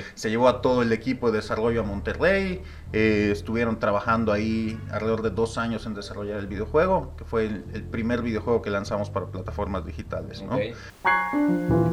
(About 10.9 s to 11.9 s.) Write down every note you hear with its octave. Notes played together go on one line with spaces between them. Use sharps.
G#5 A#5 C#6 F#6 G#6 C7
D4
F3
D#1 E3 F4